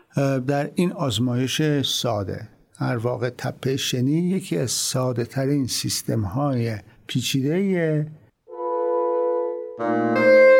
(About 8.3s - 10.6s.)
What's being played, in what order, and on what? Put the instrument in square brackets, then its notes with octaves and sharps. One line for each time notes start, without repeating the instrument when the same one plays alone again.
[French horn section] F4 A4 B4
[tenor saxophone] A#2 [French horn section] A3 D#4
[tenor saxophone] C5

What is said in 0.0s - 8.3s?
در این آزمایش ساده. هر واقع تپه شنی یکی از ساده ترین سیستم های پیچیده